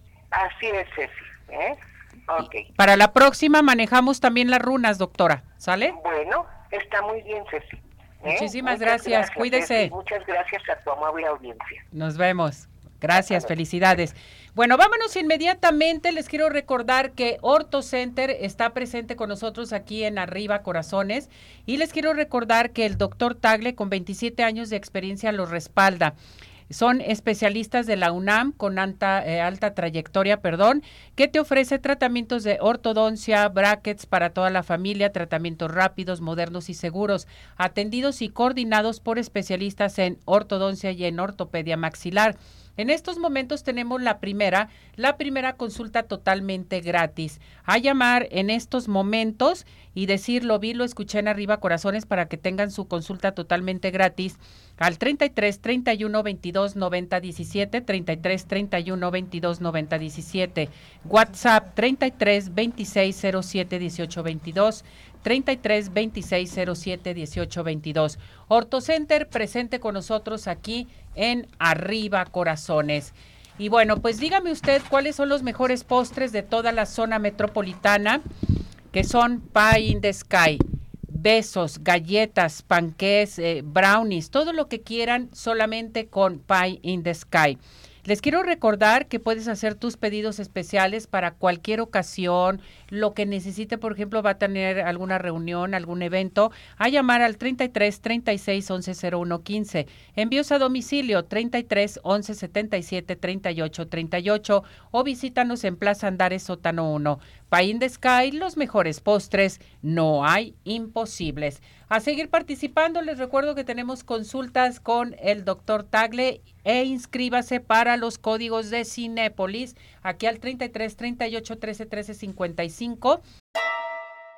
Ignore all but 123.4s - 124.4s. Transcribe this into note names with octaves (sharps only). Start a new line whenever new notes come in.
E5 A#5 D6 E6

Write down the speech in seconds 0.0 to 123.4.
Así es, Ceci. ¿eh? Okay. Para la próxima manejamos también las runas, doctora. ¿Sale? Bueno, está muy bien, Ceci. ¿eh? Muchísimas gracias. Cuídese. Muchas gracias a tu amable audiencia. Nos vemos. Gracias, felicidades. Bueno, vámonos inmediatamente. Les quiero recordar que Orto Center está presente con nosotros aquí en Arriba Corazones y les quiero recordar que el doctor Tagle con 27 años de experiencia los respalda. Son especialistas de la UNAM con alta, eh, alta trayectoria, perdón, que te ofrece tratamientos de ortodoncia, brackets para toda la familia, tratamientos rápidos, modernos y seguros, atendidos y coordinados por especialistas en ortodoncia y en ortopedia maxilar. En estos momentos tenemos la primera, la primera consulta totalmente gratis. A llamar en estos momentos y decir lo vi, lo escuché en arriba corazones para que tengan su consulta totalmente gratis al 33 31 22 90 17 33 31 22 90 17 WhatsApp 33 26 07 18 22 33 26 07 18 22 Ortocenter presente con nosotros aquí en Arriba Corazones. Y bueno, pues dígame usted cuáles son los mejores postres de toda la zona metropolitana, que son Pie in the Sky, besos, galletas, panqués, eh, brownies, todo lo que quieran solamente con Pie in the Sky. Les quiero recordar que puedes hacer tus pedidos especiales para cualquier ocasión, lo que necesite, por ejemplo, va a tener alguna reunión, algún evento, a llamar al 33 36 11 01 15. Envíos a domicilio 33 11 77 38 38 o visítanos en Plaza Andares Sótano 1. Pain de Sky, los mejores postres, no hay imposibles. A seguir participando, les recuerdo que tenemos consultas con el doctor Tagle e inscríbase para los códigos de Cinépolis aquí al 33 38 13 13 55